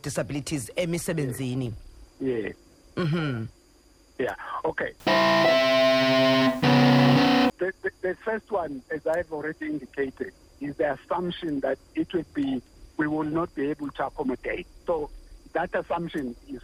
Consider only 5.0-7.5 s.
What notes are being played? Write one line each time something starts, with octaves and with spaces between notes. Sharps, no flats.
E4 C5
C4 E5
C#3 B3
B3 C#4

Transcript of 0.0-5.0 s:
disabilities. Emisebenzini. yeah Mm-hmm. yeah okay